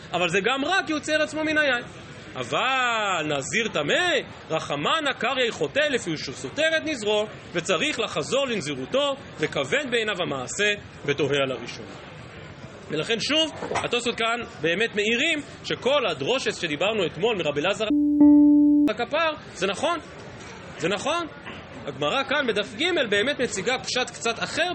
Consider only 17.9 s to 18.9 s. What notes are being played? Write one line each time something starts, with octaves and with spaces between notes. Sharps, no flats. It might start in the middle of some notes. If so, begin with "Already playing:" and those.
Already playing: D4
D4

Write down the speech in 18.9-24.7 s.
הכפר, זה נכון, זה נכון. הגמרא כאן בדף ג' באמת מציגה פשט קצת אחר